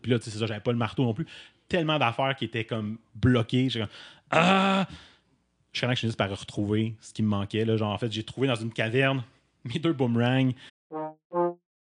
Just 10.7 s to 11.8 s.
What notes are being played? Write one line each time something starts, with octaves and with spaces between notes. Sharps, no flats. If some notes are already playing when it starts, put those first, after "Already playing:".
D#3
F3